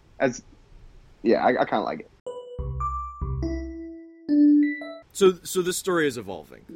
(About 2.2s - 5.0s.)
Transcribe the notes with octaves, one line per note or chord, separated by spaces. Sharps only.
B4
C2
D6
C2
E4
D4
B6
E5